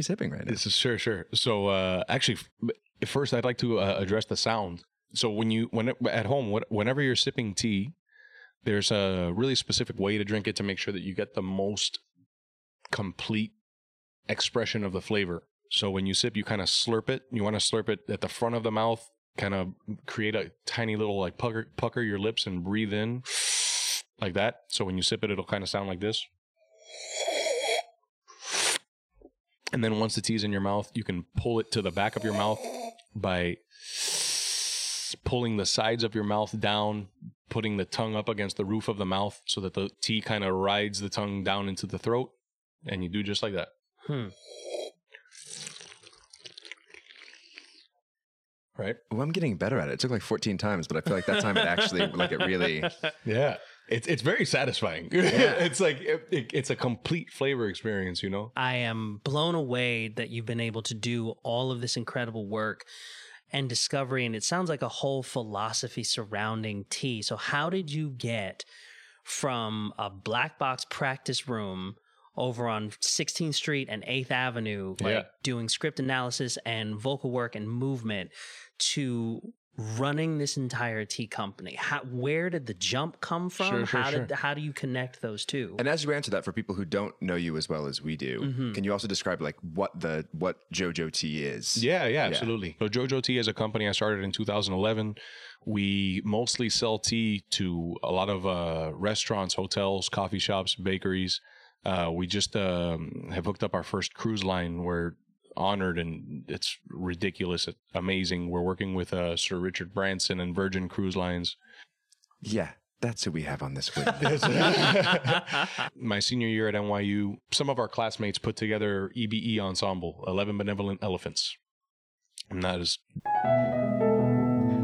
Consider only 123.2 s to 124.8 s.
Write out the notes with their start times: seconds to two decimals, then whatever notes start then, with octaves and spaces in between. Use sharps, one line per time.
123.25 G#5
123.35 F#5
123.44 B2 E5
123.64 B2
123.72 D#5
123.82 G#3
124.00 G#3 A4
124.19 B2
124.38 B2
124.57 A2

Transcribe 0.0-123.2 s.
sipping right now? this is sure, sure. So uh actually, first I'd like to uh, address the sound. So when you when at home, what, whenever you're sipping tea, there's a really specific way to drink it to make sure that you get the most complete expression of the flavor. So when you sip, you kind of slurp it. You want to slurp it at the front of the mouth, kind of create a tiny little like pucker, pucker your lips and breathe in like that. So when you sip it, it'll kind of sound like this. And then once the tea's in your mouth, you can pull it to the back of your mouth by pulling the sides of your mouth down, putting the tongue up against the roof of the mouth so that the tea kind of rides the tongue down into the throat. And you do just like that. Hmm. Right? Well, I'm getting better at it. It took like 14 times, but I feel like that time it actually like it really. Yeah. It's, it's very satisfying. it's like, it, it- it's a complete flavor experience, you know? I am blown away that you've been able to do all of this incredible work and discovery. And it sounds like a whole philosophy surrounding tea. So, how did you get from a black box practice room over on 16th Street and 8th Avenue, like Yeah. doing script analysis and vocal work and movement, to running this entire tea company? How, where did the jump come from? Sure, sure, how sure. did how do you connect those two? And as you answer that, for people who don't know you as well as we do, Mhm. can you also describe like what the what JoJo Tea is? Yeah, yeah, absolutely. So Jojo Tea is a company I started in 2011. We mostly sell tea to a lot of uh, restaurants, hotels, coffee shops, bakeries. Uh, we just um, have hooked up our first cruise line. We're honored and it's ridiculous, amazing. We're working with uh, Sir Richard Branson and Virgin Cruise Lines. Yeah, that's who we have on this week. My senior year at NYU, some of our classmates put together EBE ensemble, Eleven Benevolent Elephants. And that is